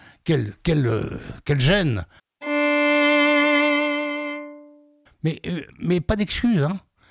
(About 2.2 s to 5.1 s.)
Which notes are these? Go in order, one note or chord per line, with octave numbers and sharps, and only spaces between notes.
D4 C6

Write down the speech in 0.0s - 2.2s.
quelle, quelle, quelle gêne.